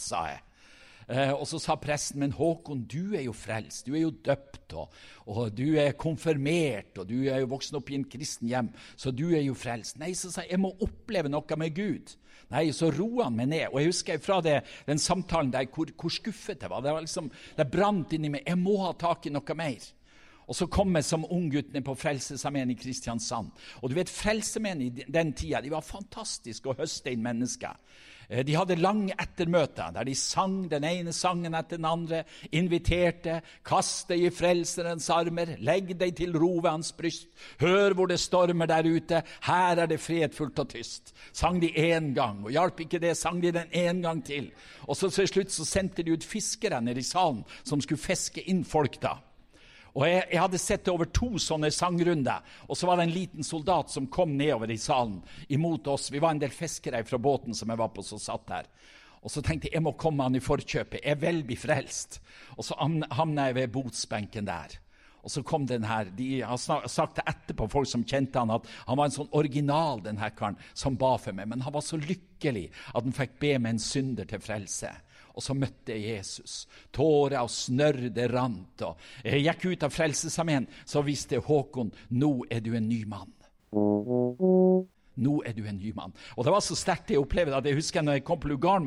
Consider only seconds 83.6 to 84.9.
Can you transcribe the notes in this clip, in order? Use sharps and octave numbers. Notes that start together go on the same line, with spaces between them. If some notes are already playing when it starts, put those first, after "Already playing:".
G#2
B2
F#3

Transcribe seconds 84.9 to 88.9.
Nå er du en ny mann. Og Det var så sterkt jeg opplevde at jeg husker når jeg kom på lugaren